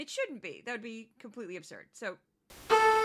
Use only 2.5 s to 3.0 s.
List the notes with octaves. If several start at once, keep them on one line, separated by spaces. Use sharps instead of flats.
A4